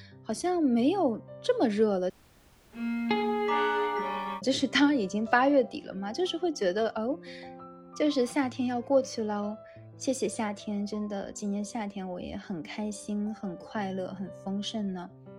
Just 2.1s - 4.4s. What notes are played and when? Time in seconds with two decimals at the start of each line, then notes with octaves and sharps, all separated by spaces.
2.73 A#3
3.11 G#4
3.48 D4 F#5 A#5 D6 B6
3.97 G3 C#4 B6